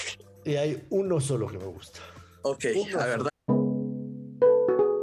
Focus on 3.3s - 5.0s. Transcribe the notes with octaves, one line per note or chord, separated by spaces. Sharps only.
C#3 G#3 B3
B4
A4
F#4
G#4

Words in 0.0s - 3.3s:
y hay uno solo que me gusta. Ok, uno a ver, solo.